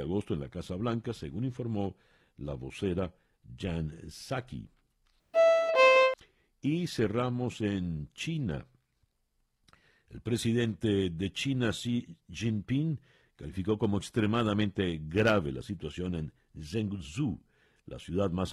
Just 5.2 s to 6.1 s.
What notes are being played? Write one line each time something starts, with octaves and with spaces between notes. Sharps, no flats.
E5
C5